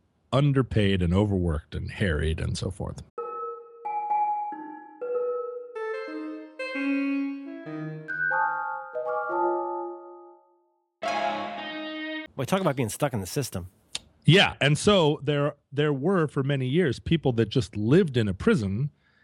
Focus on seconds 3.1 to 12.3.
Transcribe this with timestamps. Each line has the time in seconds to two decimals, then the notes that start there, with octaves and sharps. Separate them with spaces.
3.18 A#4
3.85 G#5
4.10 G#5
4.52 D#4
5.01 B4
5.15 A#4
5.76 A4
5.94 C5
6.08 D#4
6.60 C5
6.75 C#4
7.46 E4
7.66 D#3
8.08 F#6 G6
8.30 C5 G#5 A5 C#6 D#6 F6
8.93 B4 D#5
9.06 G#5 C#6 D6 F6
9.29 F4 C#5 D#5 G#5 A5 D#6
11.03 G#2 D#4 C#5 E5 F5 G#5
11.58 D#4